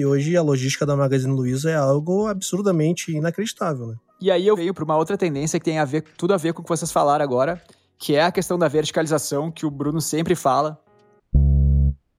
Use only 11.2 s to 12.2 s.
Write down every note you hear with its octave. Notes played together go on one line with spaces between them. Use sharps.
C#2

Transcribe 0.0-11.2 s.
E hoje a logística da Magazine Luiza é algo absurdamente inacreditável, né? E aí eu venho para uma outra tendência que tem a ver, tudo a ver com o que vocês falaram agora, que é a questão da verticalização que o Bruno sempre fala.